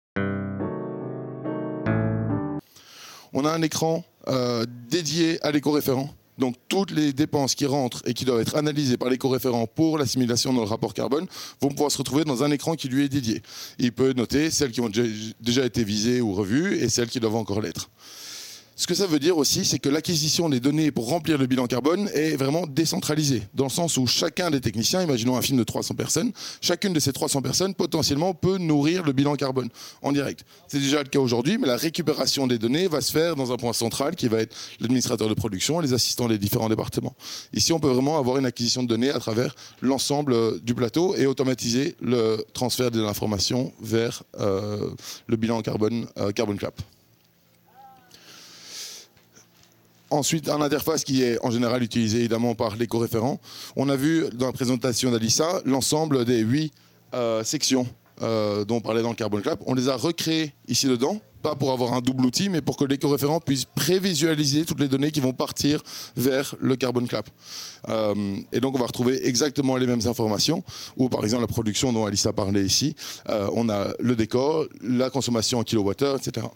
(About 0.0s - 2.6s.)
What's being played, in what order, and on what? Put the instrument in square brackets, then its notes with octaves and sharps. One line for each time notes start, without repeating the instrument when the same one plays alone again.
[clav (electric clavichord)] G2 [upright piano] C3
[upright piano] D#3 F#3 A3 D#4
C3
D#3 F#3 A3 D#4
[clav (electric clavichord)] A1 A2 [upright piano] D#2
[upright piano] D3 G3 D4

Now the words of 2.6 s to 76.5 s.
On a un écran euh, dédié à l'éco-référent, donc toutes les dépenses qui rentrent et qui doivent être analysées par l'éco-référent pour l'assimilation dans le rapport carbone vont pouvoir se retrouver dans un écran qui lui est dédié. Il peut noter celles qui ont déjà été visées ou revues et celles qui doivent encore l'être. Ce que ça veut dire aussi, c'est que l'acquisition des données pour remplir le bilan carbone est vraiment décentralisée, dans le sens où chacun des techniciens, imaginons un film de 300 personnes, chacune de ces 300 personnes potentiellement peut nourrir le bilan carbone en direct. C'est déjà le cas aujourd'hui, mais la récupération des données va se faire dans un point central qui va être l'administrateur de production, les assistants des différents départements. Ici, on peut vraiment avoir une acquisition de données à travers l'ensemble euh, du plateau et automatiser le transfert de l'information vers euh, le bilan carbone, euh, Carbon Cap. Ensuite, un interface qui est en général utilisé évidemment par l'éco-référent. On a vu dans la présentation d'Alissa l'ensemble des huit euh, sections euh, dont on parlait dans le Carbon Club. On les a recréées ici dedans, pas pour avoir un double outil, mais pour que l'éco-référent puisse prévisualiser toutes les données qui vont partir vers le Carbon Club. Euh, et donc on va retrouver exactement les mêmes informations, ou par exemple la production dont Alissa parlait ici, on a le décor, la consommation en kilowattheure, etc.